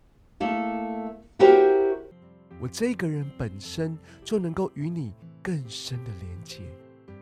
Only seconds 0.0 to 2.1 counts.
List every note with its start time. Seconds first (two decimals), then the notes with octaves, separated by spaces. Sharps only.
0.40 A3 A#3 E4
1.39 E4 F#4 G4 A#4 C5